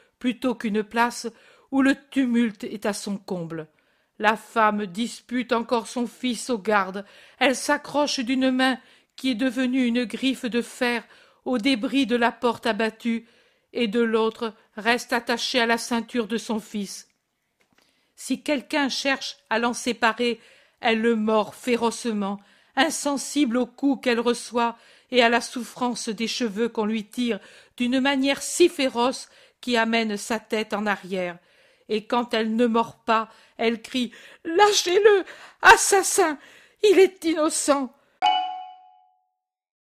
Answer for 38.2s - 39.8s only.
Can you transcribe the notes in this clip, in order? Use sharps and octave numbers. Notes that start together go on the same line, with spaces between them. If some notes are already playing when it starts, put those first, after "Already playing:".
F#5 G#5 F#7